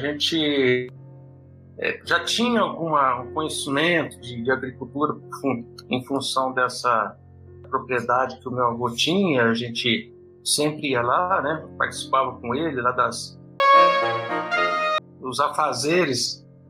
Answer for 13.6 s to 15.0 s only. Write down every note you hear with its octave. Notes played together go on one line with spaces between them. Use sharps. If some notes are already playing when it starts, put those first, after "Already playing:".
Already playing: C#5
F3 A#3 D#4
A#2
F3 A#3 D#4
F5
F2 D#5